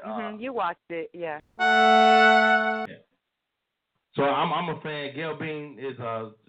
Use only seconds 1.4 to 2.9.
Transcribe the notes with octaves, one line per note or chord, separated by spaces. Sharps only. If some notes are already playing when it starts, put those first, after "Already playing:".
A3 F#5